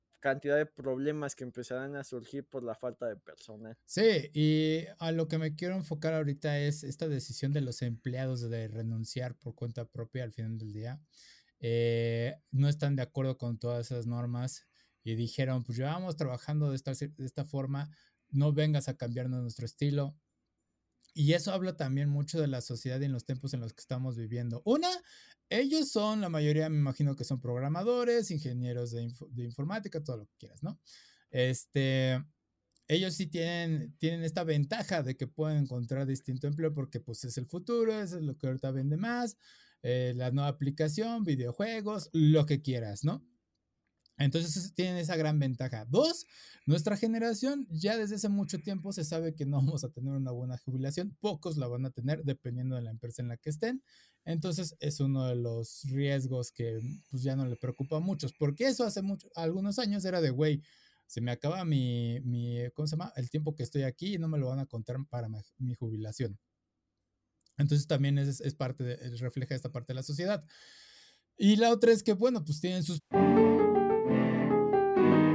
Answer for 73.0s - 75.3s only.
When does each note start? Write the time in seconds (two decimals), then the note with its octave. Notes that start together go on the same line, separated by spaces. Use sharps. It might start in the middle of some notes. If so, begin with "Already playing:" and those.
73.14 F#2 D3 G3 A#3 G4
73.36 A4
73.59 G#4
73.75 G4
73.90 A4
74.05 F2 C3 E3 A3 D4
74.50 G#4
74.73 G4
74.96 G2 D#3 G#3 B3 F#4
75.12 D#4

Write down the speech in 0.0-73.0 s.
cantidad de problemas que empezarán a surgir por la falta de personal. Sí, y a lo que me quiero enfocar ahorita es esta decisión de los empleados de renunciar por cuenta propia al final del día. Eh, no están de acuerdo con todas esas normas y dijeron, pues llevamos trabajando de esta, de esta forma, no vengas a cambiarnos nuestro estilo, y eso habla también mucho de la sociedad y en los tiempos en los que estamos viviendo. Una, ellos son, la mayoría me imagino que son programadores, ingenieros de, informática, todo lo que quieras, ¿no? Este, ellos sí tienen, tienen esta ventaja de que pueden encontrar distinto empleo porque pues es el futuro, es lo que ahorita vende más, eh, la nueva aplicación, videojuegos, lo que quieras, ¿no? Entonces tienen esa gran ventaja. Dos, nuestra generación ya desde hace mucho tiempo se sabe que no vamos a tener una buena jubilación. Pocos la van a tener dependiendo de la empresa en la que estén. Entonces es uno de los riesgos que pues ya no le preocupa a muchos. Porque eso hace mucho, algunos años era de, güey, se me acaba mi, mi, ¿cómo se llama? El tiempo que estoy aquí y no me lo van a contar para mi, jubilación. Entonces también es, es parte de, refleja esta parte de la sociedad. Y la otra es que, bueno, pues tienen sus